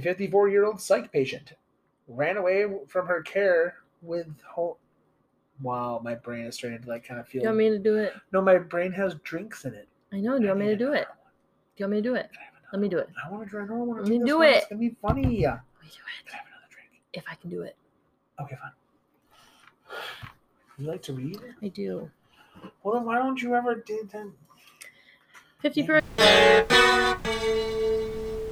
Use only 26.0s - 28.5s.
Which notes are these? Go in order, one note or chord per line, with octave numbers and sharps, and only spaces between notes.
F#2 G#3 A3
A#3 B3 F#4
A3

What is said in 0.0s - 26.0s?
54 year old psych patient ran away from her care with ho- Wow, my brain is starting to like kind of feel. you want me to do it? no, my brain has drinks in it. I know. Do you want me to do it? Do you want me to do it? Can I have another Let me do it. I want to drink. I want Let to me do do It's it. gonna be funny. Can Let me do it. I have another drink? If I can do it. Okay, fine. You like to read? I do. Well, then why don't you ever do then? 54